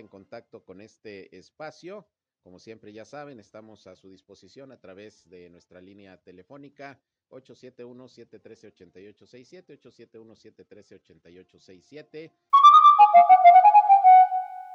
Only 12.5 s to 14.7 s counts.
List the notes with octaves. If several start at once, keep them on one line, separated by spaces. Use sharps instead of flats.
C#6
D6
D#6
D6
G#5
F5
F#5
F5
F#5
G#5
G#5
G5
F#5